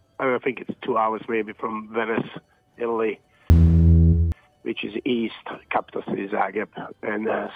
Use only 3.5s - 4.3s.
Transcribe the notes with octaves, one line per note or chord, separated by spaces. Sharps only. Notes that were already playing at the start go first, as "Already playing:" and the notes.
Already playing: E2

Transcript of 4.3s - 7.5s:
which is east, capital city Zagreb, and uh,